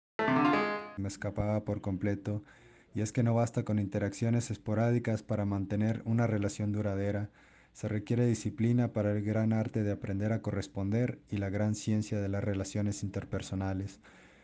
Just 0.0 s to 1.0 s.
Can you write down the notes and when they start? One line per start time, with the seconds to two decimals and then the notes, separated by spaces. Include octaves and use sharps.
0.19 A3
0.28 C3
0.36 D3
0.45 F4
0.53 G#3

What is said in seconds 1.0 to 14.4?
me escapaba por completo, y es que no basta con interacciones esporádicas para mantener una relación duradera, se requiere disciplina para el gran arte de aprender a corresponder y la gran ciencia de las relaciones interpersonales.